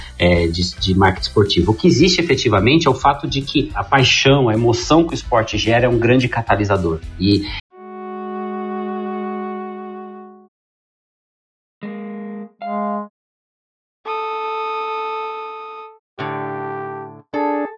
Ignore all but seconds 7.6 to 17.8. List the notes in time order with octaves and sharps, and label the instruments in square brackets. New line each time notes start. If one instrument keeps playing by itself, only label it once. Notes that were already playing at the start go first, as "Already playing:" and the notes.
[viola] G#3 F#4
[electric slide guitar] G#3 A#3
[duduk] G#3 [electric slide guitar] F5
[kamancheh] A4 D#6
[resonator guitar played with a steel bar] A2 D3 [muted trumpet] G4
[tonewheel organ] D4 [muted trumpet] G#4 [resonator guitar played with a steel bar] A4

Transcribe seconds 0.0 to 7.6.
é, de, de marketing esportivo. O que existe efetivamente é o fato de que a paixão, a emoção que o esporte gera é um grande catalisador. E,